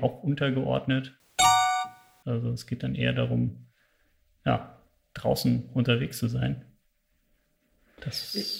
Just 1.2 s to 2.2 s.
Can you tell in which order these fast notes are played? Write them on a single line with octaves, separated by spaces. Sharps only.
F#5 D6 A#5